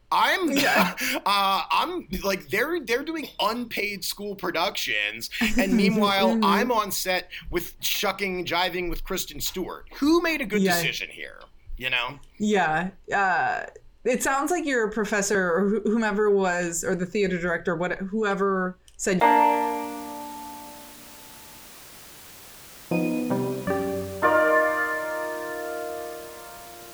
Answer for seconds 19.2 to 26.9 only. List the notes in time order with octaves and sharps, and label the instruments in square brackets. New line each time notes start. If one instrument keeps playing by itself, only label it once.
[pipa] A#3 D4
[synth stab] F3 D#7 [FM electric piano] B3 D#4
[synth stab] C3 G3
[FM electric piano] F#2 [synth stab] G4 D5
[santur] D#4 F4 A#4 D5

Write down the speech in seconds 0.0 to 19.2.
I'm yeah. uh, I'm like they're they're doing unpaid school productions, and meanwhile mm-hmm. I'm on set with shucking jiving with Kristen Stewart. Who made a good yeah. decision here? You know? Yeah. Uh, it sounds like your professor or whomever was, or the theater director, what whoever said